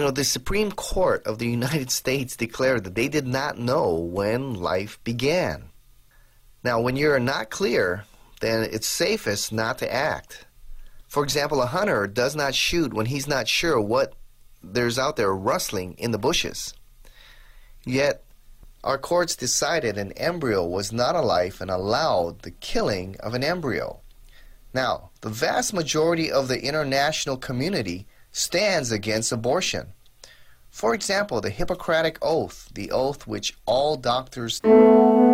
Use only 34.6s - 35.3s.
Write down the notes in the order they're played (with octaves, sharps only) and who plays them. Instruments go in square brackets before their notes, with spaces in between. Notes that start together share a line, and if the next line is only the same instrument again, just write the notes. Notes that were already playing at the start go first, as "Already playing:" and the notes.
[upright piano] A3 [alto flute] B3
[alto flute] B3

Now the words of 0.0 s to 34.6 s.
know, the Supreme Court of the United States declared that they did not know when life began. Now, when you're not clear, then it's safest not to act. For example, a hunter does not shoot when he's not sure what there's out there rustling in the bushes. Yet, our courts decided an embryo was not a life and allowed the killing of an embryo. Now, the vast majority of the international community stands against abortion. For example, the Hippocratic Oath, the oath which all doctors